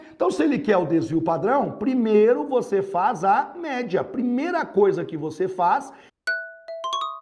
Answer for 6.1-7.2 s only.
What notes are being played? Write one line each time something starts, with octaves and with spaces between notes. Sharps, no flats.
E5 F#6
E5
C6
C#6
D#6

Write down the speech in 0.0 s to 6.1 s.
Então se ele quer o desvio padrão, primeiro você faz a média. Primeira coisa que você faz